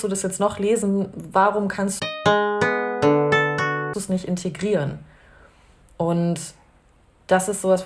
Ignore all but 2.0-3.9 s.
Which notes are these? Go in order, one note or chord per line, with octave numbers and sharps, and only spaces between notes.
D#5
G#3
B3
D3
A4
F#4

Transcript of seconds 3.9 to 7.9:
du es nicht integrieren? Und das ist sowas,